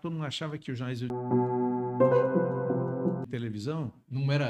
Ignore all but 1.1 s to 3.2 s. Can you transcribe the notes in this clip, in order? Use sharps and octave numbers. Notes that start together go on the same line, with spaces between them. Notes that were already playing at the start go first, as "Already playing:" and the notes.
Already playing: B2
B2
C3 C5
B4
C5
F3
C3
F3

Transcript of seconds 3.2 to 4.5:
de televisão Não era,